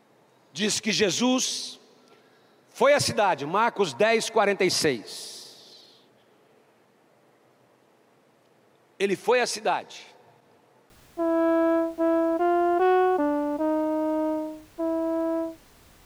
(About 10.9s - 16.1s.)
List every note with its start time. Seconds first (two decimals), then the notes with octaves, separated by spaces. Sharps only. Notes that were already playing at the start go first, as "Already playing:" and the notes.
11.19 E4
11.99 E4
12.39 F4
12.79 F#4
13.18 D4
13.59 D#4
14.79 E4